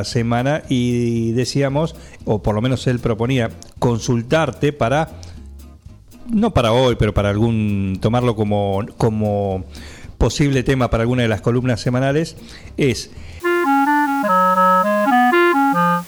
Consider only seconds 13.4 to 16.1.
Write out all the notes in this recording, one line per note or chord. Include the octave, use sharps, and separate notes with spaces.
F4
C#4
D4
C#4
G#3
F#3
F#3
G#3
C#4
B3
F4
C#4
F3